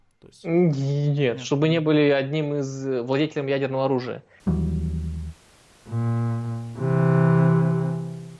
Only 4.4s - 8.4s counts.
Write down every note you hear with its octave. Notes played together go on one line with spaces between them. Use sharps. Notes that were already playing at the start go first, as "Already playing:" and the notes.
D#2 E3 F#3 G3
A#2
C3 E3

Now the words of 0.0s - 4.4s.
То есть... нет, нет, чтобы не были одним из владельцем ядерного оружия.